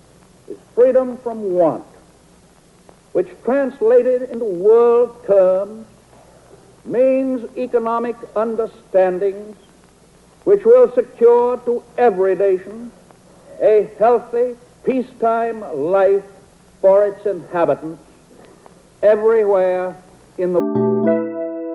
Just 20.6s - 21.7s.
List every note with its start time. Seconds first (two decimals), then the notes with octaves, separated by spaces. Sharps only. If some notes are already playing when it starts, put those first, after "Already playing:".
Already playing: A3 D4 G4
20.75 B2 A3 D4 G4
21.03 A3 E4 B4 E5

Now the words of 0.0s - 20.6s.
is freedom from want which translated into world terms means economic understandings which will secure to every nation a healthy, peacetime life for its inhabitants everywhere in the